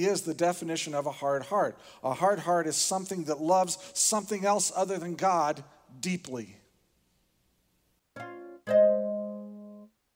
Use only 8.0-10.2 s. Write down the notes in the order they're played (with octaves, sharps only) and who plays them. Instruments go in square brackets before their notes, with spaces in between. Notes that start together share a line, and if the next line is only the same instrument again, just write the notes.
[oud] C#4 F4
G#3 C5 D#5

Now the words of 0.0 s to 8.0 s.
is the definition of a hard heart. A hard heart is something that loves something else other than God deeply.